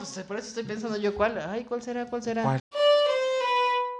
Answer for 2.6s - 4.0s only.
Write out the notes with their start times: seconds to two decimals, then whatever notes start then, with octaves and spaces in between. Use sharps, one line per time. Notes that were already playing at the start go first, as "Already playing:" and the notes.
2.74 D5
3.08 C5
3.40 B4